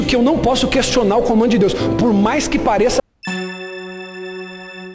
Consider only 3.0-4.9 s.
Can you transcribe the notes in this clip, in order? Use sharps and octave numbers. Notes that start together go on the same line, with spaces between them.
F#3 A6 E7